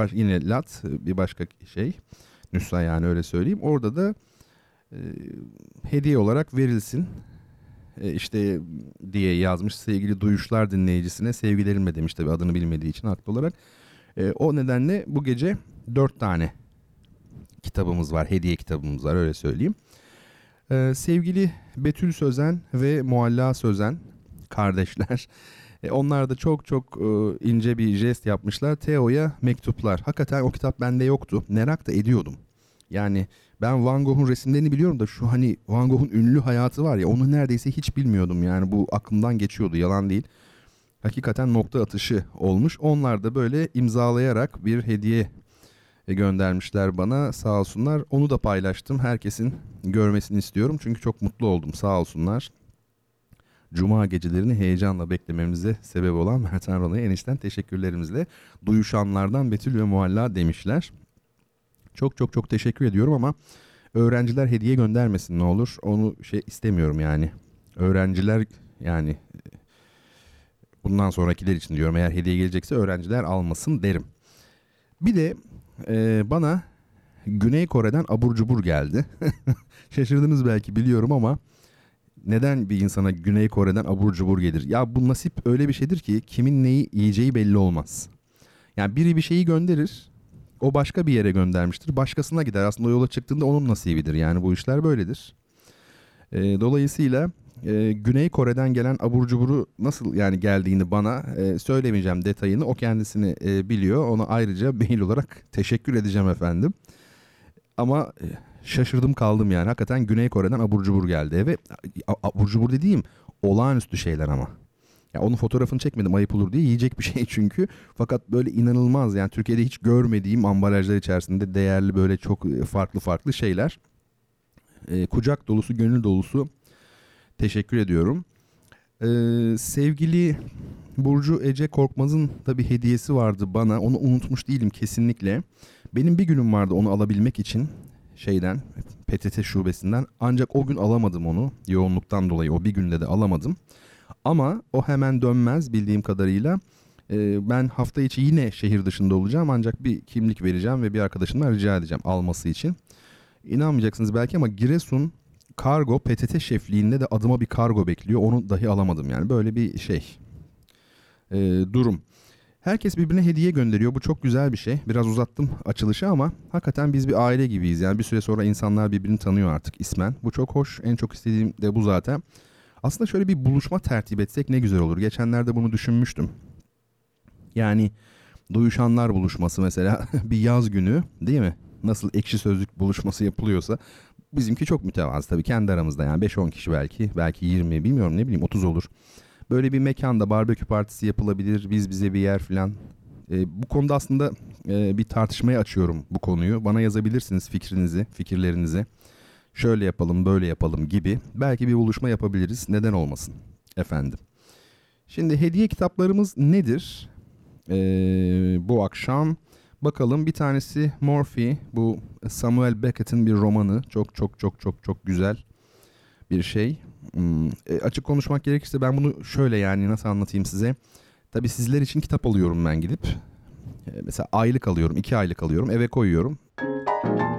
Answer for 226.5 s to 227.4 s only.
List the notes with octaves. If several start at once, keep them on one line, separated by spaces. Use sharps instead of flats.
C#3 C4 A#5 G#6
D5 D#5 F#5 G#5 A#5 B5
A#2 F3 F#3 G#3 D#4
E2 A#2 A5 C6 A6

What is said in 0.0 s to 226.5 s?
Baş, yine lat bir başka şey. Nüsha yani öyle söyleyeyim. Orada da e, hediye olarak verilsin e, işte diye yazmış sevgili duyuşlar dinleyicisine sevgilerimle demiş tabi adını bilmediği için haklı olarak. E, o nedenle bu gece dört tane kitabımız var hediye kitabımız var öyle söyleyeyim. E, sevgili Betül Sözen ve Mualla Sözen kardeşler e, onlar da çok çok e, ince bir jest yapmışlar. Teo'ya mektuplar. Hakikaten o kitap bende yoktu. Merak da ediyordum. Yani ben Van Gogh'un resimlerini biliyorum da şu hani Van Gogh'un ünlü hayatı var ya onu neredeyse hiç bilmiyordum. Yani bu aklımdan geçiyordu yalan değil. Hakikaten nokta atışı olmuş. Onlar da böyle imzalayarak bir hediye e, göndermişler bana sağ olsunlar. Onu da paylaştım. Herkesin görmesini istiyorum. Çünkü çok mutlu oldum sağ olsunlar. Cuma gecelerini heyecanla beklememize sebep olan Mertan Rona'ya enişten teşekkürlerimizle duyuşanlardan Betül ve Muhalla demişler. Çok çok çok teşekkür ediyorum ama öğrenciler hediye göndermesin ne olur. Onu şey istemiyorum yani. Öğrenciler yani bundan sonrakiler için diyorum eğer hediye gelecekse öğrenciler almasın derim. Bir de e, bana Güney Kore'den abur cubur geldi. Şaşırdınız belki biliyorum ama neden bir insana Güney Kore'den abur cubur gelir? Ya bu nasip öyle bir şeydir ki kimin neyi yiyeceği belli olmaz. Yani biri bir şeyi gönderir. O başka bir yere göndermiştir. Başkasına gider. Aslında o yola çıktığında onun nasibidir. Yani bu işler böyledir. E, dolayısıyla e, Güney Kore'den gelen abur cuburu nasıl yani geldiğini bana e, söylemeyeceğim detayını. O kendisini e, biliyor. Ona ayrıca mail olarak teşekkür edeceğim efendim. Ama e, şaşırdım kaldım yani. Hakikaten Güney Kore'den abur cubur geldi eve. Abur cubur dediğim olağanüstü şeyler ama. Ya onun fotoğrafını çekmedim ayıp olur diye yiyecek bir şey çünkü. Fakat böyle inanılmaz yani Türkiye'de hiç görmediğim ambalajlar içerisinde değerli böyle çok e, farklı farklı şeyler. E, kucak dolusu, gönül dolusu teşekkür ediyorum. E, sevgili Burcu Ece Korkmaz'ın da bir hediyesi vardı bana. Onu unutmuş değilim kesinlikle. Benim bir günüm vardı onu alabilmek için şeyden PTT şubesinden ancak o gün alamadım onu yoğunluktan dolayı o bir günde de alamadım. Ama o hemen dönmez bildiğim kadarıyla. Ee, ben hafta içi yine şehir dışında olacağım ancak bir kimlik vereceğim ve bir arkadaşımdan rica edeceğim alması için. İnanmayacaksınız belki ama Giresun kargo PTT şefliğinde de adıma bir kargo bekliyor. Onu dahi alamadım yani böyle bir şey ee, durum. Herkes birbirine hediye gönderiyor. Bu çok güzel bir şey. Biraz uzattım açılışı ama hakikaten biz bir aile gibiyiz. Yani bir süre sonra insanlar birbirini tanıyor artık ismen. Bu çok hoş. En çok istediğim de bu zaten. Aslında şöyle bir buluşma tertip etsek ne güzel olur. Geçenlerde bunu düşünmüştüm. Yani duyuşanlar buluşması mesela bir yaz günü değil mi? Nasıl ekşi sözlük buluşması yapılıyorsa bizimki çok mütevazı tabii kendi aramızda yani 5-10 kişi belki belki 20 bilmiyorum ne bileyim 30 olur. Böyle bir mekanda barbekü partisi yapılabilir biz bize bir yer falan. E, bu konuda aslında e, bir tartışmaya açıyorum bu konuyu. Bana yazabilirsiniz fikrinizi, fikirlerinizi şöyle yapalım böyle yapalım gibi belki bir buluşma yapabiliriz neden olmasın efendim. Şimdi hediye kitaplarımız nedir? Ee, bu akşam bakalım bir tanesi Morphy bu Samuel Beckett'in bir romanı çok çok çok çok çok güzel bir şey. Hmm, e, açık konuşmak gerekirse ben bunu şöyle yani nasıl anlatayım size. Tabi sizler için kitap alıyorum ben gidip. E, mesela aylık alıyorum, iki aylık alıyorum, eve koyuyorum.